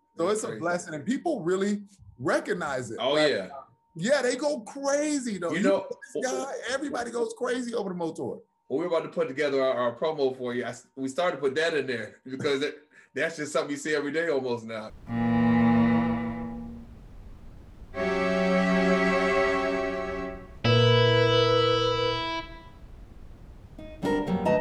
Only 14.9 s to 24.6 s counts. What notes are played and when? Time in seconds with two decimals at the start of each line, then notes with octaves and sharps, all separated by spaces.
15.08 A#2 E3
17.96 F#3 C#4 G4 C#5 E5
20.65 A#2 E4 A#4 B4
23.78 D#4
24.02 D2 G3 C4 D4 E4 A#4
24.27 F2 B2 F#3 G3 A#3
24.45 D3 A3 B4 D#5 A5 A#5